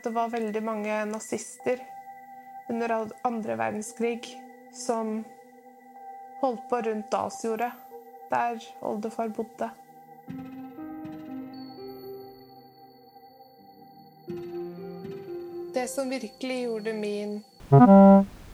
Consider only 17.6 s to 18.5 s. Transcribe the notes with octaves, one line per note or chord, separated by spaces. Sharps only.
C#3
B3
G3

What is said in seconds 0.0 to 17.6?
at det var veldig mange nazister under andre verdenskrig som holdt på rundt Dalsjordet, der oldefar bodde. Det som virkelig gjorde min